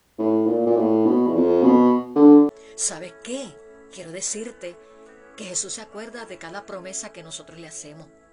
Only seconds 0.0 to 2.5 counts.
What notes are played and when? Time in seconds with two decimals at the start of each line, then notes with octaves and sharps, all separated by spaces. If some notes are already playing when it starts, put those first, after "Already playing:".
0.19 A2
0.47 A#2
0.66 A#2
0.76 A2
1.06 B2
1.26 E2
1.35 F2
1.63 B2
2.16 D3